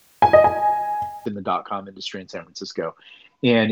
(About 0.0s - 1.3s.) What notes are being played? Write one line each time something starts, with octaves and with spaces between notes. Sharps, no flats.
G#5
D#5
G#5